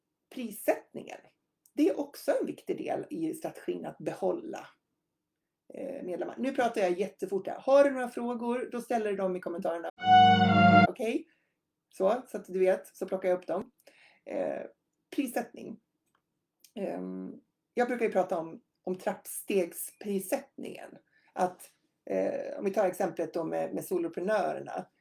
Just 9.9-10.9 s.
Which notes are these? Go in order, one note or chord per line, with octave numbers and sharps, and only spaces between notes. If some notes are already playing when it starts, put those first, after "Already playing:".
G#2 D#3 F#3 F#5
F5